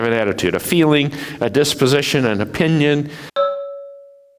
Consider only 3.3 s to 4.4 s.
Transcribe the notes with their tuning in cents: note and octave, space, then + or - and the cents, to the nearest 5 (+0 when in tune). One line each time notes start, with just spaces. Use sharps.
C#5 +15 E6 +0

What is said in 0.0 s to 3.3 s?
an attitude, a feeling, a disposition, an opinion,